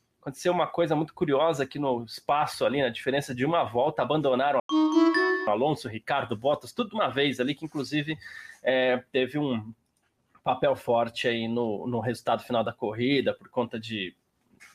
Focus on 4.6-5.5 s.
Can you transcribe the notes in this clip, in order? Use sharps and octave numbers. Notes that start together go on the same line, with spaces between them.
D#4 C#6
E4 C#6
F#4 A6